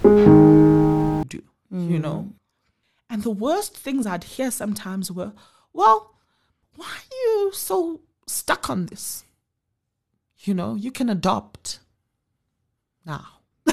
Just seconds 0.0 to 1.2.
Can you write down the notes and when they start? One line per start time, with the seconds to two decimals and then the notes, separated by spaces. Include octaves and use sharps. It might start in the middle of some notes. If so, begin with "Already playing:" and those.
0.04 G#3
0.26 D#3